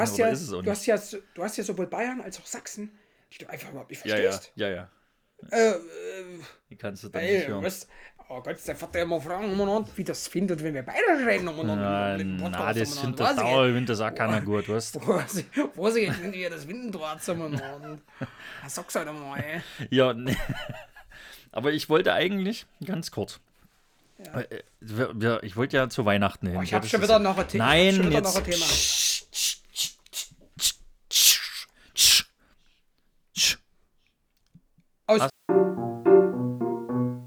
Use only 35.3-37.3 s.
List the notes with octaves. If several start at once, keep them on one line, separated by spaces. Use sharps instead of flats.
F#3 D4 F4
A#2
F#3 D4 F4
B2
A#3 F4
B2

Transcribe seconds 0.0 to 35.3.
Du hast, ja, ist es auch du, nicht. hast ja, du hast ja sowohl Bayern als auch Sachsen, die du einfach überhaupt nicht ja, ja, verstehst. ja, ja. Äh, äh, Die kannst du dann ey, nicht hören. was, oh Gott, der Vater immer fragen, umeinander, wie das findet, wenn wir beide reden. umeinander, Podcast na, das findet Was, Dauer, wenn das auch keiner gut, weißt Vorsicht, Vorsicht, wenn wir das Winden trotzdem umeinander. Sag's halt mal, ey. Ja, nee. Aber ich wollte eigentlich, ganz kurz, äh, wir, wir, ich wollte ja zu Weihnachten hin. Oh, ich hab schon wieder noch ein The- ich hab Nein, jetzt. Thema. Aus,